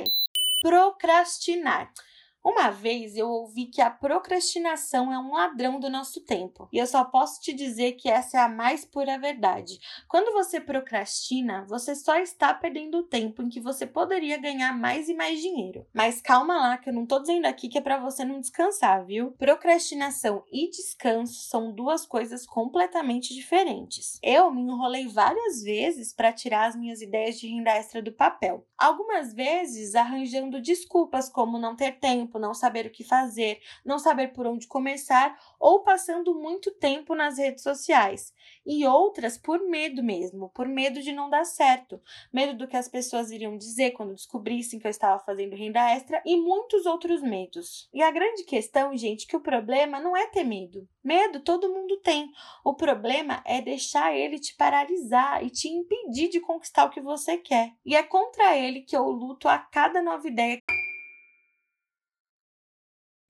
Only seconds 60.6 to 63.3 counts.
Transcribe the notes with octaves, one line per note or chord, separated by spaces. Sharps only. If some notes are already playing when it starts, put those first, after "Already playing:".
C#7 D7